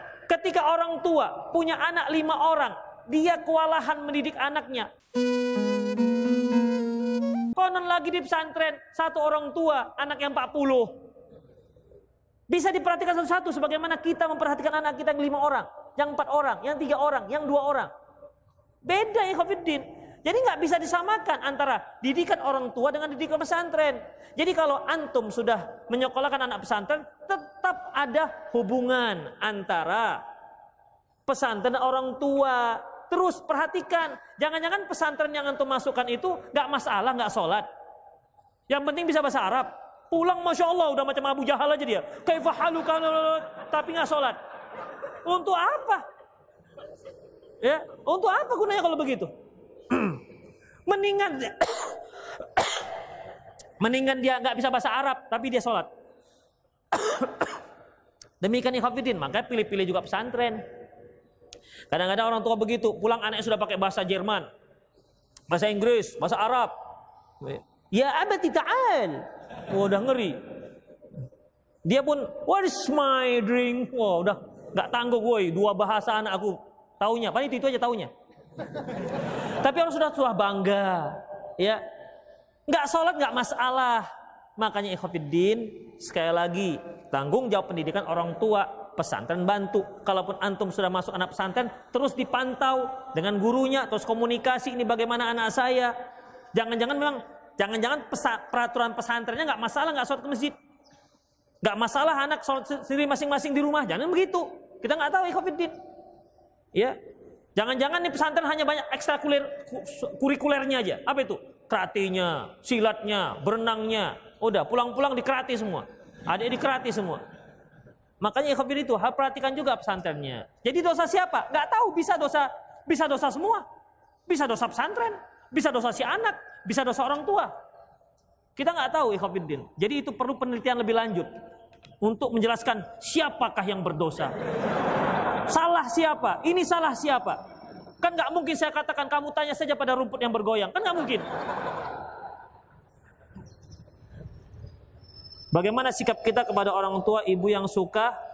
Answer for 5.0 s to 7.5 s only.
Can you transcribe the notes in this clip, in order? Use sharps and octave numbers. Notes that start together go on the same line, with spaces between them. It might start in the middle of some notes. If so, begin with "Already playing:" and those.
B3 B4
G#3
A#3 B4
B3
A#3
A#4
B4
C#5
G5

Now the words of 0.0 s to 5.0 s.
ketika orang tua punya anak lima orang, dia kewalahan mendidik anaknya.